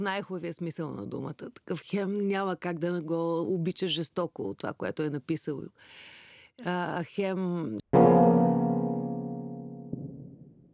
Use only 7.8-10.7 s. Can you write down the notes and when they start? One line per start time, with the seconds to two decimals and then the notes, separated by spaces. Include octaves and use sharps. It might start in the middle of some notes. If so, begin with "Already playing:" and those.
7.93 C#3 F3 A#3 B3 C#4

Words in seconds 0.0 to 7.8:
най-хубавия смисъл на думата. Такъв хем няма как да го обича жестоко от това, което е написал. А, хем,